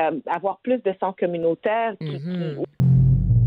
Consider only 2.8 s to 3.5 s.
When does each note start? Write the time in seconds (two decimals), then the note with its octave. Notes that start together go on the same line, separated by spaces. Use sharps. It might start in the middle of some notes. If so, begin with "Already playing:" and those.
Already playing: C3 F3
2.95 G1
3.29 A#2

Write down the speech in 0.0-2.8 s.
avoir plus de centres communautaires. Mhm.